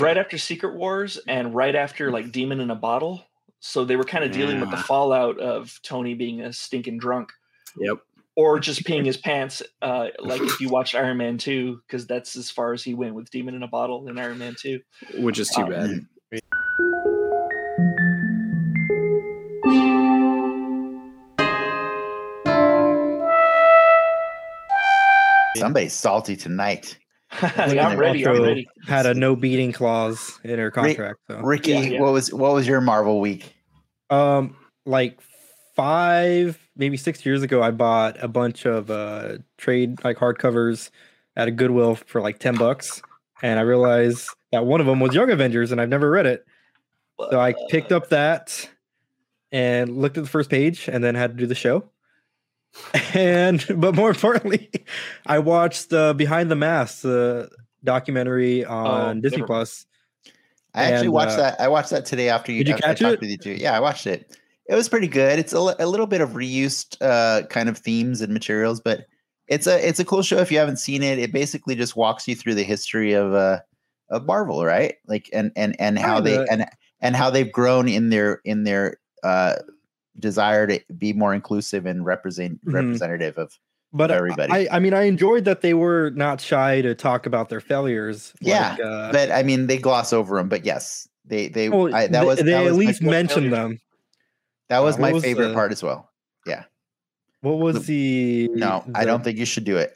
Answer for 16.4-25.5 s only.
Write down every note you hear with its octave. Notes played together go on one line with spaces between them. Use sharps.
F#6
F4
F5
G#4
F5
A#6
F3
A6
A3
E3
C7
G#4
C4 G4 A5
G#4 C5 D#5
D4 E4 F4
E5
G5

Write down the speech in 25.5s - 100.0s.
Somebody's salty tonight. Yeah, I'm ready. I'm ready. Had a no beating clause in her contract. So. Ricky, Yeah, yeah. what was what was your Marvel week? Um, like five, maybe six years ago, I bought a bunch of uh trade like hardcovers at a Goodwill for like ten bucks, and I realized that one of them was Young Avengers, and I've never read it. So I picked up that and looked at the first page, and then had to do the show. And but more importantly, I watched uh, Behind the Mask, the documentary on Oh, Disney never- Plus. I actually watched uh, that. I watched that today after you. Did you after catch talked it? With you too. Yeah, I watched it. It was pretty good. It's a, a little bit of reused uh, kind of themes and materials, but it's a it's a cool show if you haven't seen it. It basically just walks you through the history of uh of Marvel, right? Like and and and how they and and how they've grown in their in their uh desire to be more inclusive and represent Mhm. representative of But everybody. I, I mean, I enjoyed that they were not shy to talk about their failures. Yeah, like, uh, but I mean they gloss over them. But yes, they they well, I, that they, was they that at was my- least mentioned them. that was uh, my was favorite the- part as well. What was the? No, I don't think you should do it.